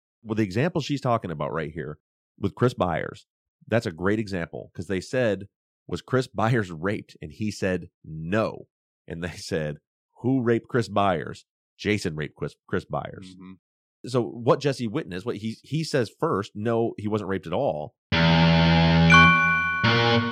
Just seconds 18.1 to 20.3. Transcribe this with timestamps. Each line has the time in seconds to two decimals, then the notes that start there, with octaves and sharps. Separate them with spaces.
18.13 E2
19.10 C#6 F#6 D7
19.84 A#2 A#3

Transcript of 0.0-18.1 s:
Well, the example she's talking about right here with Chris Byers, that's a great example because they said, was Chris Byers raped? And he said, no. And they said, who raped Chris Byers? Jason raped Chris, Chris Byers. Mm-hmm. So what Jesse witnessed, what he, he says first, no, he wasn't raped at all.